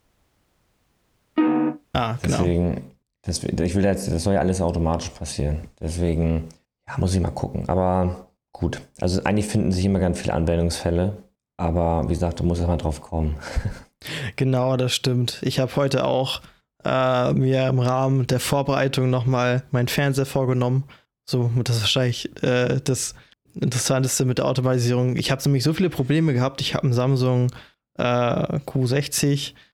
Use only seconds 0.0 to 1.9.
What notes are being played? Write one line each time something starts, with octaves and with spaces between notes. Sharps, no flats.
D3 A#3 B3 D#4